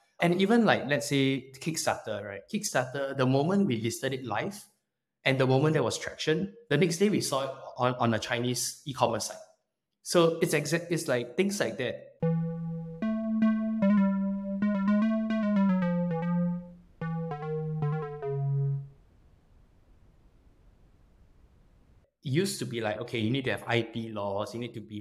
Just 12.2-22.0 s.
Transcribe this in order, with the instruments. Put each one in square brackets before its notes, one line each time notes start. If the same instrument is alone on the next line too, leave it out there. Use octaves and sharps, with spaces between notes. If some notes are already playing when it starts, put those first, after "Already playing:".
[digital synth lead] E3
A3
A3
G3
G#3
G3
G#3
G3
G#3
A3
A3
G#3
G3
F#3
F3
E3
F3
E3
D3
D#3
D3
D#3
D3
C#3